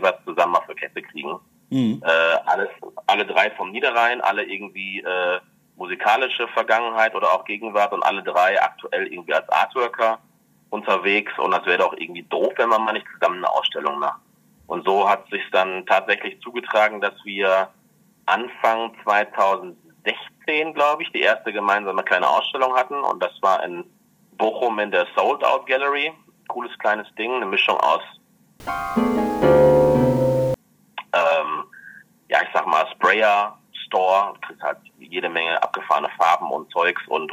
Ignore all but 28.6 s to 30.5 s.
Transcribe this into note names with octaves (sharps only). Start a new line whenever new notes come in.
F5 G5 C6 C#6 D#6
A3 B3 G#4 D5
D#4 G#5
D2 C#4 F4 G#4 D5
C3 B3 E4